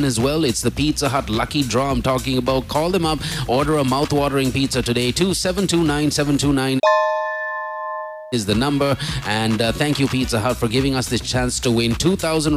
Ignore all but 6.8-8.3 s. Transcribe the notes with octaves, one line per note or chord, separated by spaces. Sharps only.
D#5 A5 C6 A6